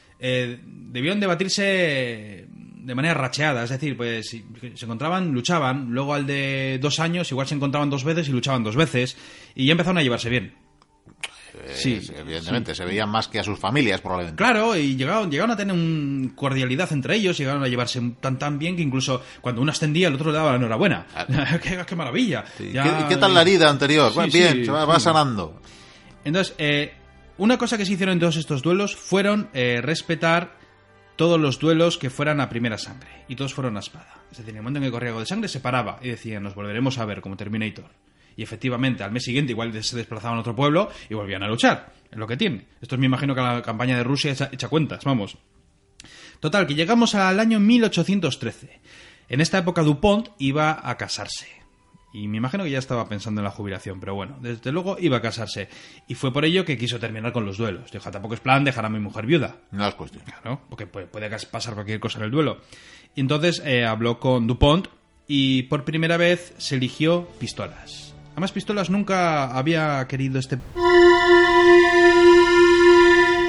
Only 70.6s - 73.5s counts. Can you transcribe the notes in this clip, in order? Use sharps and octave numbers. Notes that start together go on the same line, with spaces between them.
F4 B5 A6